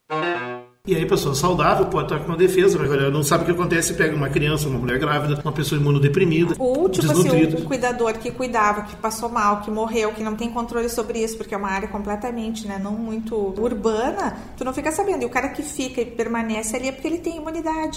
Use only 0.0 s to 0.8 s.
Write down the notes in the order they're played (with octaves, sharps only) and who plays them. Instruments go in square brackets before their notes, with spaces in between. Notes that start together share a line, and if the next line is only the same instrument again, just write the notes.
[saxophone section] D#3
F3
B2